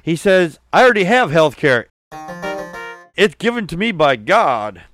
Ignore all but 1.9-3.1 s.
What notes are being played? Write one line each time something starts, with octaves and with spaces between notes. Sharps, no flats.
D#3
F3
D#3 G3 A#4
F3
F3 A#4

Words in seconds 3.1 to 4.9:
It's given to me by God.